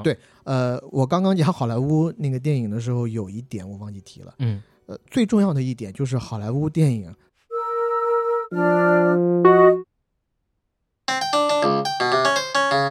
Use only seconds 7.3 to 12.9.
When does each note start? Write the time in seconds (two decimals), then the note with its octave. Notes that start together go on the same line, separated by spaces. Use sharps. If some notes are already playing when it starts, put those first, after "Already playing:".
7.52 A#4 E6
8.52 F3 D4 D5 F6
9.44 F#4 D#5
11.08 C4
11.21 G5
11.33 D4
11.50 D4
11.63 C#2
11.85 G5
12.00 B2
12.12 C3
12.25 C#4
12.36 C5
12.55 C#4
12.71 C#3